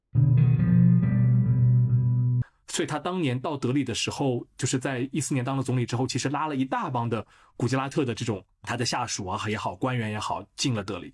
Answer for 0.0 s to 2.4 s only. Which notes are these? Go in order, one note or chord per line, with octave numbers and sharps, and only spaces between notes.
B2 D3
D#3
B2 F3
B2 G3
B2
B2